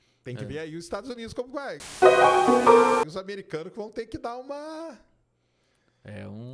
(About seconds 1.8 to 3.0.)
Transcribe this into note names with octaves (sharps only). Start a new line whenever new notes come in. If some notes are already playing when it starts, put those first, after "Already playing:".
F#4 B4 C5 D#5
G5 G#5 C#6
B3
A4 A#4 C5 D6